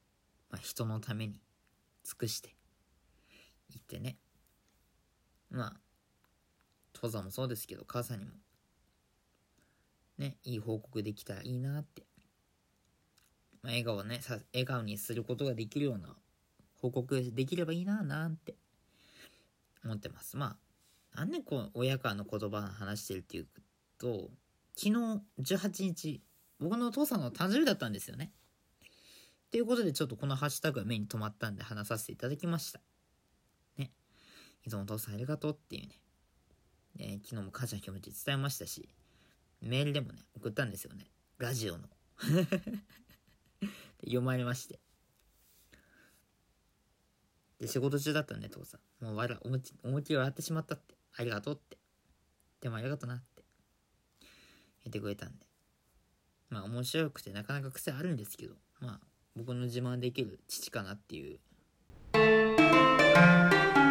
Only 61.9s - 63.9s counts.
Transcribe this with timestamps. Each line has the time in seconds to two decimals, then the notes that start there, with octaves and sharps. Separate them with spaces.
62.14 A3
62.58 E4
62.73 C4
62.99 D5
63.15 F3
63.51 G4
63.75 C#4